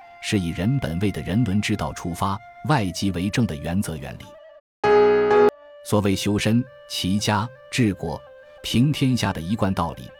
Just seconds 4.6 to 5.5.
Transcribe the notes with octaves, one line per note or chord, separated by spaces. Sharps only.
B1 G#4 G#5
B2 G#4 G#5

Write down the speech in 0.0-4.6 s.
是以人本位的人伦之道出发，外即为政的原则原理。